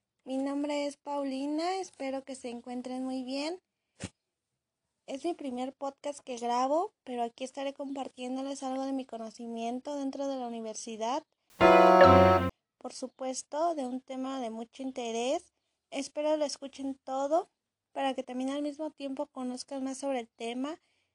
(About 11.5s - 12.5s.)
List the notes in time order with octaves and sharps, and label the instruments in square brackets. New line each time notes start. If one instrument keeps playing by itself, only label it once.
[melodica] F#3 [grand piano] E4 F4 F5 [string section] B4
[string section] F#2 C4 [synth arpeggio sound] C#5 E6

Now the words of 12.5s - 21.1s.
por supuesto, de un tema de mucho interés. Espero lo escuchen todo para que también al mismo tiempo conozcan más sobre el tema.